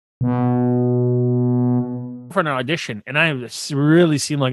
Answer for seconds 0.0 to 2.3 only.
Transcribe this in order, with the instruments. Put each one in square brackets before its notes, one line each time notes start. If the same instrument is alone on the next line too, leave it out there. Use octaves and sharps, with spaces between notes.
[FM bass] B2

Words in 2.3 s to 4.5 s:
for an audition and I really seem like